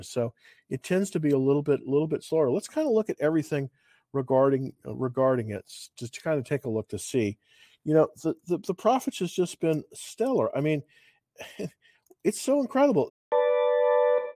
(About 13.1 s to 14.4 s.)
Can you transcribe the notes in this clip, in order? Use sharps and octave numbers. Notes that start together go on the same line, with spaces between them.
B4 D5 A5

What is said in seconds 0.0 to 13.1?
So it tends to be a little bit a little bit slower. Let's kind of look at everything regarding uh, regarding it just to kind of take a look to see. You know, the, the, the profits has just been stellar. I mean, it's so incredible.